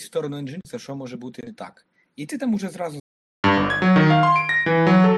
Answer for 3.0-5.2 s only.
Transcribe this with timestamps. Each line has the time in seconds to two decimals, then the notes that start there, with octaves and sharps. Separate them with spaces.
3.44 G2
3.57 G1
3.70 G#6
3.82 F#3
3.96 D#3
4.10 F5
4.23 C6
4.36 D7
4.49 A#6
4.66 E3
4.87 F#3
5.04 A4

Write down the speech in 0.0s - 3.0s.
в сторону Nginx, що може бути не так. І ти там уже зразу